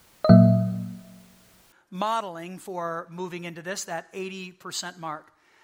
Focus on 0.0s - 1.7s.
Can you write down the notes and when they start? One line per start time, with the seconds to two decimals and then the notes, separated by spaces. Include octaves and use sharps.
0.24 D#5
0.29 A#2 F#3 A#3 E5